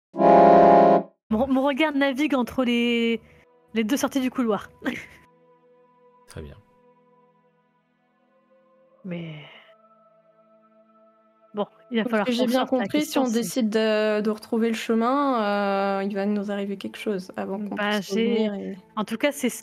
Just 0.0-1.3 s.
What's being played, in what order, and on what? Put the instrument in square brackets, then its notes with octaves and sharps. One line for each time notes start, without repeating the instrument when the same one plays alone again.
[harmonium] F3 G3 G#3 C#4 E4 F4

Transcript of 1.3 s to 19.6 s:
mon, mon regard navigue entre les, les deux sorties du couloir. Très bien. Mais. Bon, il va Parce falloir. que j'ai bien compris, si on décide de, de retrouver le chemin, euh, il va nous arriver quelque chose avant qu'on Bah, puisse revenir. et- En tout cas, c'est ce